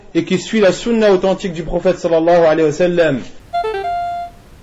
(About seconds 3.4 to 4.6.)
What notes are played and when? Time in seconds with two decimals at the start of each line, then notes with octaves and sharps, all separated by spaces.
3.54 F5
3.64 A4
3.74 G4
3.84 F5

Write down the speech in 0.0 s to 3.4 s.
et qui suit la sunna authentique du prophète sallallahu alayhi wa sallam